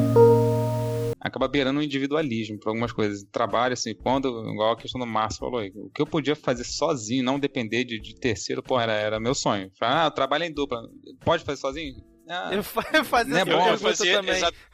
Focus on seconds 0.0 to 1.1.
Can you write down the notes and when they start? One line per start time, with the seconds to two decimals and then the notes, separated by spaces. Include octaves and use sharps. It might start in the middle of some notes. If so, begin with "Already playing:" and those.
Already playing: A#2 A#3 C#4 D#5
0.16 A#4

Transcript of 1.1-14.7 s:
acaba beirando um individualismo para algumas coisas. Trabalho, assim, quando, igual a questão do Márcio falou aí, o que eu podia fazer sozinho, não depender de, de terceiro, pô, era, era meu sonho. Falar, ah, eu trabalho em dupla, pode fazer sozinho? Ah, Eu fa- eu fazia é bom, eu pergunta fazia, também.